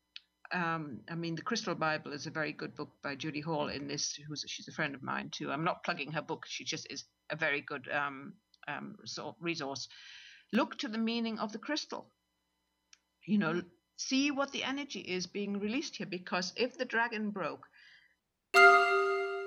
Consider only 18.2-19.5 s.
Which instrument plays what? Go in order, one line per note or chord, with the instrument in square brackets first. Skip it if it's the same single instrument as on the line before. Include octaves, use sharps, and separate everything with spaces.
[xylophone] G4 F5 D#6 F6 C7 F7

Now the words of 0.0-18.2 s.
um, I mean, the Crystal Bible is a very good book by Judy Hall in this, who's she's a friend of mine too. I'm not plugging her book, she just is a very good um, um, resource. Look to the meaning of the crystal. You know, see what the energy is being released here because if the dragon broke